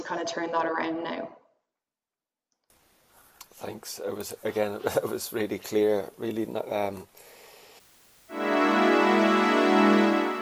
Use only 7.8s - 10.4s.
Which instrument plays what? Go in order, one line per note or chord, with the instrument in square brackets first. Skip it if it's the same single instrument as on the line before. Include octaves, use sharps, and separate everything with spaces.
[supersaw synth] G#3 A#3 D4 E4 F#4 E5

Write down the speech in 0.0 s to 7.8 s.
kind of turn that around now Thanks. It was again. It was really clear. Really, um,